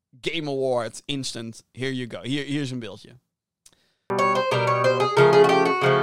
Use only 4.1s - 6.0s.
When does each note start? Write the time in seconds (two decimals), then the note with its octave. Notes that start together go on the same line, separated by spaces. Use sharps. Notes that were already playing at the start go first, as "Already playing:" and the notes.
Already playing: B2 G3
4.19 C#5
4.35 C5
4.51 B2 G3 A#4
4.67 C#5
4.84 C5
5.00 G#4
5.17 C#3 F3 A3 A#4
5.33 G#4
5.44 F#4
5.49 G4
5.65 F#4
5.81 C#3 F3 A3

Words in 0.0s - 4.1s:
Game Award, instant, here you go. Hier, hier is een beeldje.